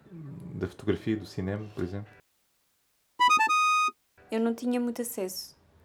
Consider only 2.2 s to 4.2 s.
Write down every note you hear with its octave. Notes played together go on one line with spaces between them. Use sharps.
B5
D#6
A5
D#6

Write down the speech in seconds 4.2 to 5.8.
Eu não tinha muito acesso